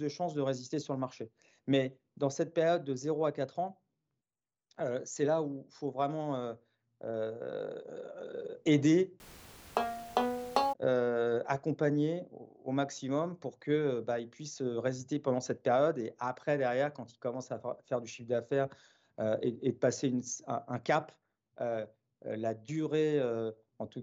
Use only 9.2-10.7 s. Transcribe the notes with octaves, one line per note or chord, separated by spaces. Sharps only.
A#3
B3
C#4